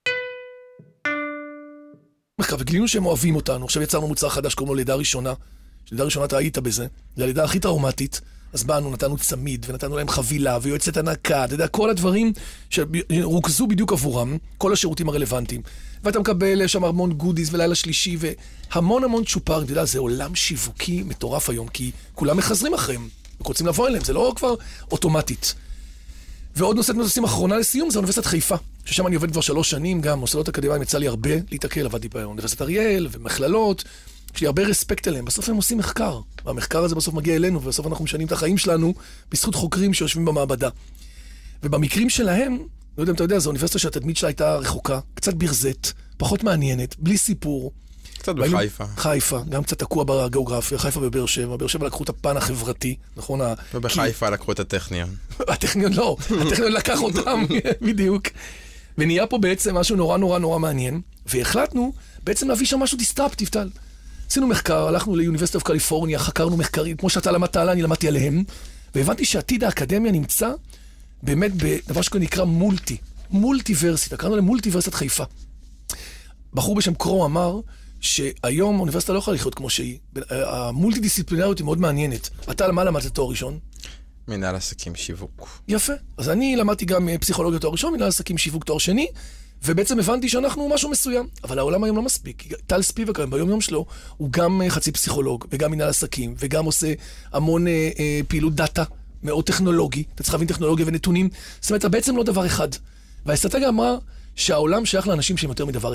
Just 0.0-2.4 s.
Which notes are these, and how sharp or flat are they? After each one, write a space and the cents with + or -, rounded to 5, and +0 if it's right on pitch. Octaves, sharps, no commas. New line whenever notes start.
B4 +15
D4 +5